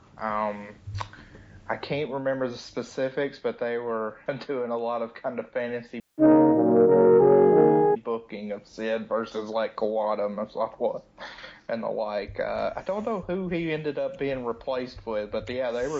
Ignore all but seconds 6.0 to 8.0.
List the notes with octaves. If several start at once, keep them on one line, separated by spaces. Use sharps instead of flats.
C#3 A#3 D#4
A#2 F#3 A#3
C#3 F#3 A#3 A#4
C#3 F#3 A#3 G#4
D#3 A#3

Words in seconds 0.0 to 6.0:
Um, I can't remember the specifics, but they were doing a lot of kind of fantasy